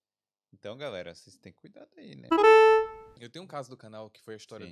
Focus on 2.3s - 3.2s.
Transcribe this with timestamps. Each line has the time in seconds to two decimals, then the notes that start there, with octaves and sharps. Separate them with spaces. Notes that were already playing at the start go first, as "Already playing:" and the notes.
2.31 E4
2.37 G#4
2.43 A4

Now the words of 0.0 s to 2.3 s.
Então, galera, vocês têm cuidado aí, né?